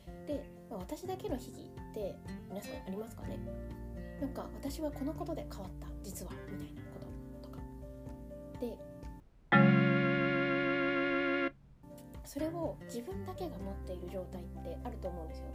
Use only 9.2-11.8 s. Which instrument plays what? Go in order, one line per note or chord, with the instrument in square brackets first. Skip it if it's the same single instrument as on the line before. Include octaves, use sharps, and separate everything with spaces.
[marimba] C#3 F#3 G#3 [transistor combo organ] C#4 F4